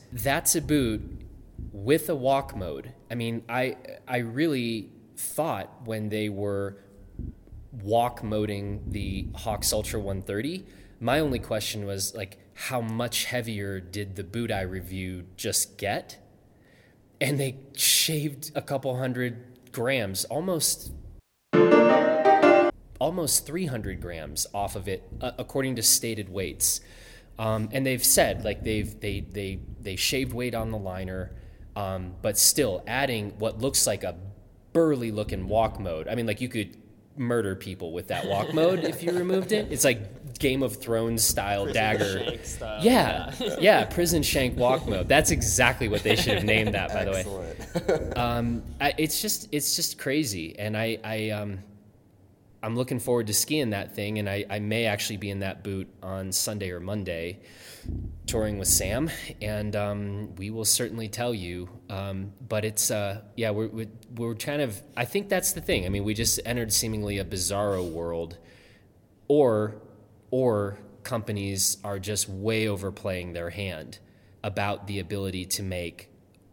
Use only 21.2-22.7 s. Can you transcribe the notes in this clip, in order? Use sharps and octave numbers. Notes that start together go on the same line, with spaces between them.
D3 F3
A#3 D4
C4 D#4
D#4 G4
D4 F4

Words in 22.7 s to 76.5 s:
almost 300 grams off of it, uh, according to stated weights. Um, and they've said like they've they they they shaved weight on the liner, um, but still adding what looks like a burly looking walk mode. I mean, like you could murder people with that walk mode if you removed it. It's like Game of Thrones style Prison dagger. shank style, Yeah, yeah. yeah, prison shank walk mode. That's exactly what they should have named that. By the way, um, I, it's just it's just crazy, and I I um, I'm looking forward to skiing that thing, and I, I may actually be in that boot on Sunday or Monday, touring with Sam, and um, we will certainly tell you. Um, but it's uh, yeah, we're, we're we're kind of I think that's the thing. I mean, we just entered seemingly a bizarro world, or or companies are just way overplaying their hand about the ability to make